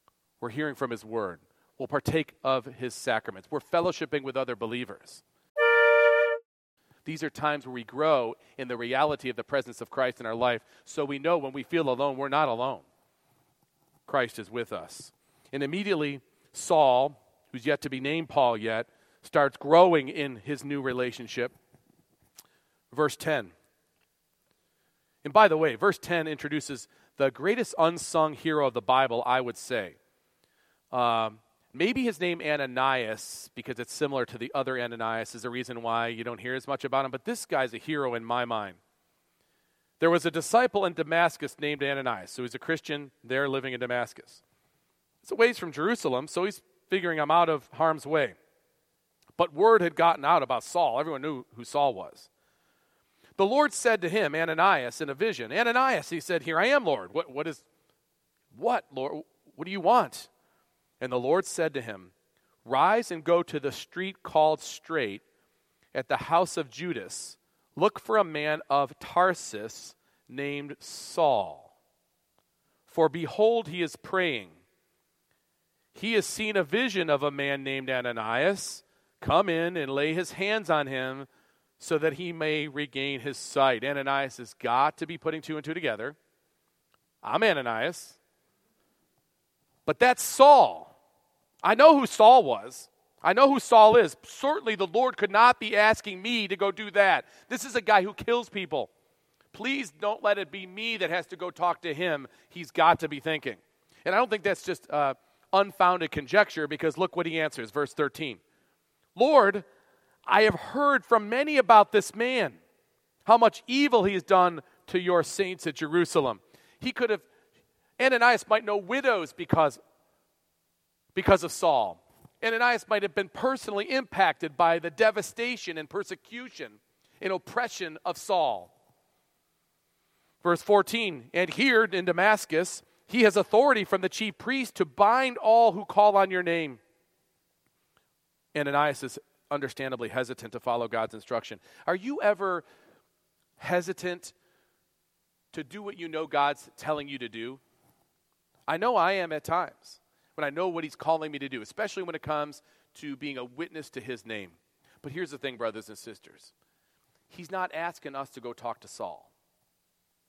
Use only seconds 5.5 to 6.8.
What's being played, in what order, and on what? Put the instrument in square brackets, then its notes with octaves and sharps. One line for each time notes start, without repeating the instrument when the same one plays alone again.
[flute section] A#4 D5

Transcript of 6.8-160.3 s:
These are times where we grow in the reality of the presence of Christ in our life so we know when we feel alone, we're not alone. Christ is with us. And immediately, Saul, who's yet to be named Paul yet, starts growing in his new relationship. Verse 10. And by the way, verse 10 introduces the greatest unsung hero of the Bible, I would say. Um, maybe his name Ananias, because it's similar to the other Ananias, is the reason why you don't hear as much about him, but this guy's a hero in my mind. There was a disciple in Damascus named Ananias. So he's a Christian there living in Damascus. It's a ways from Jerusalem, so he's figuring I'm out of harm's way. But word had gotten out about Saul. Everyone knew who Saul was. The Lord said to him, Ananias, in a vision, Ananias, he said, Here I am, Lord. What, what is, what, Lord? What do you want? And the Lord said to him, Rise and go to the street called Straight at the house of Judas Look for a man of Tarsus named Saul. For behold, he is praying. He has seen a vision of a man named Ananias come in and lay his hands on him so that he may regain his sight. Ananias has got to be putting two and two together. I'm Ananias. But that's Saul. I know who Saul was. I know who Saul is. Certainly, the Lord could not be asking me to go do that. This is a guy who kills people. Please don't let it be me that has to go talk to him. He's got to be thinking. And I don't think that's just uh, unfounded conjecture because look what he answers, verse 13. Lord, I have heard from many about this man, how much evil he has done to your saints at Jerusalem. He could have, Ananias might know widows because, because of Saul. Ananias might have been personally impacted by the devastation and persecution and oppression of Saul. Verse 14, and here in Damascus, he has authority from the chief priest to bind all who call on your name. Ananias is understandably hesitant to follow God's instruction. Are you ever hesitant to do what you know God's telling you to do? I know I am at times when I know what He's calling me to do, especially when it comes to being a witness to His name. But here's the thing, brothers and sisters. He's not asking us to go talk to Saul,